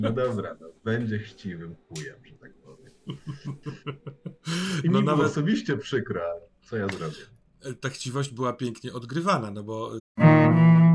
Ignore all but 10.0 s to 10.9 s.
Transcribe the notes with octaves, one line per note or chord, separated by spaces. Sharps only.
A#2 D#3
E3